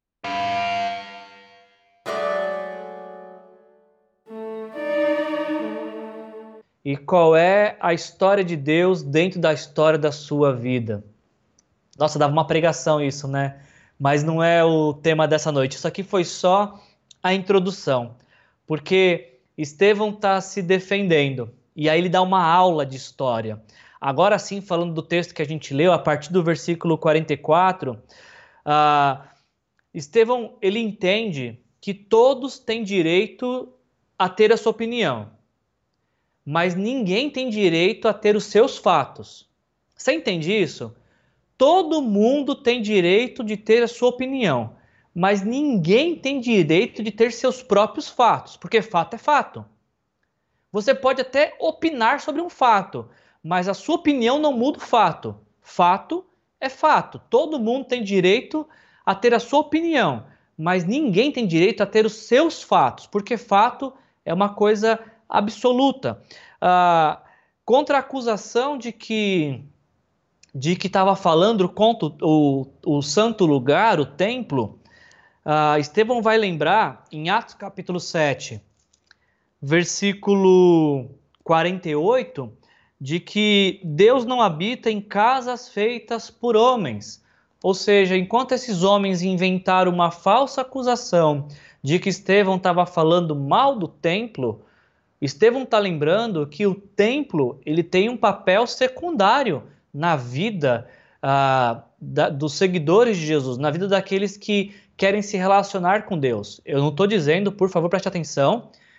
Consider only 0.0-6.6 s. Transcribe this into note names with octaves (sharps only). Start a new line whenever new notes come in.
B4 F5
F#3 G#3 A3 C#5 D5
A3
D#4 D5
A3